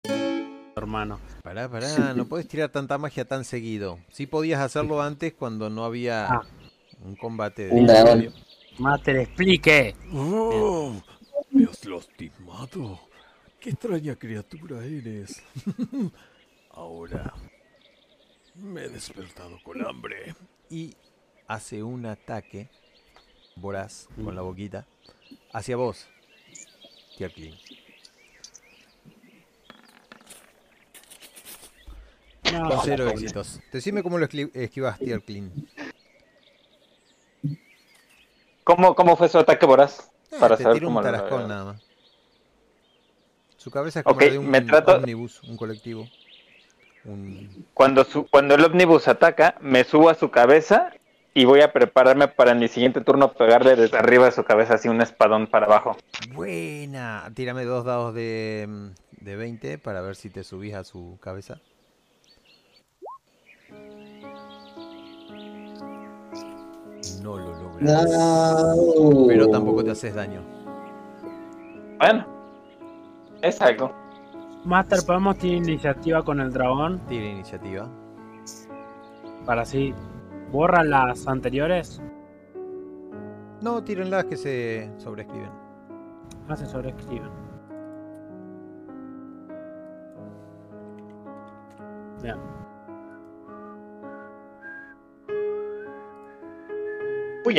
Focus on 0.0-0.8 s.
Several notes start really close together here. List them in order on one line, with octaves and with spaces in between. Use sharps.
A4 C#4 E4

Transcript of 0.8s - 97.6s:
hermano. Pará, pará, no podés tirar tanta magia tan seguido. Sí podías hacerlo antes cuando no había Ah. un combate de Un dragón. medio. Master, explique. Oh, me has lastimado. Qué extraña criatura eres. Ahora me he despertado con hambre. y hace un ataque voraz con la boquita hacia vos, Tierklin. No, Con cero éxitos. Decime cómo lo esqui- esquivas, Tierklin. ¿Cómo, cómo fue su ataque voraz? Para Eh, te saber cómo un lo- tarascón nada más. Su cabeza es como Ok, la de un me trato- un colectivo. Un... Cuando, su, cuando el ómnibus ataca, me subo a su cabeza y voy a prepararme para en mi siguiente turno pegarle desde arriba de su cabeza así un espadón para abajo. Buena. Tírame dos dados de, mm, de 20 para ver si te subís a su cabeza. No lo logras. No. Pero tampoco te haces daño. Bueno, es algo. Master, podemos tener iniciativa con el dragón Tira iniciativa. para así borra las anteriores. No, tírenlas que se sobreescriben. No se sobreescriben. Bien. Uy,